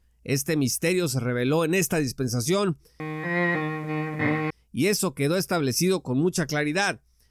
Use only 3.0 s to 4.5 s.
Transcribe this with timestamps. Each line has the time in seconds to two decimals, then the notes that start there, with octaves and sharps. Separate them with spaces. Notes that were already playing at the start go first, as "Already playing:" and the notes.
Already playing: D#3
3.24 F3
3.55 D#3
3.86 D#3
4.17 D#3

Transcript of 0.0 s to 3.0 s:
este misterio se reveló en esta dispensación